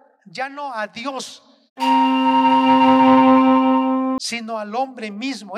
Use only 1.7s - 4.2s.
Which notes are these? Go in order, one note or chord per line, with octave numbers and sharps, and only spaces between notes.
C4 A#5